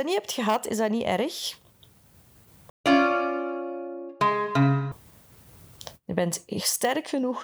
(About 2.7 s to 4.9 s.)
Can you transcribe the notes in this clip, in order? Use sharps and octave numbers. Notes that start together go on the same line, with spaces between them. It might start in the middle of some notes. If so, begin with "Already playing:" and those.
C#4 F4 D5
G#3
C#3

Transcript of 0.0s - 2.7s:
niet hebt gehad, is dat niet erg.